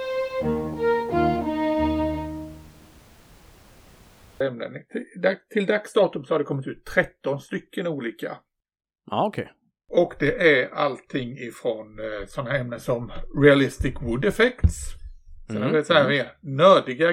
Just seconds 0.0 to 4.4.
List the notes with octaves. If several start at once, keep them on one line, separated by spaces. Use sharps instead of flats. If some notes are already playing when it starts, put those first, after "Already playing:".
Already playing: C5
D#2 D#3
A#4
D#2 D#3 F4
D#4
D#2 D#3